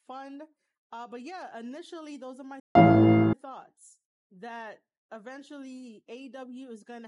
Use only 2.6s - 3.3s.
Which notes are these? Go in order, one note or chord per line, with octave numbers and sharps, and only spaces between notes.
A1 A2 E3 F5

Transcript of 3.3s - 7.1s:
thoughts. That eventually AEW is gonna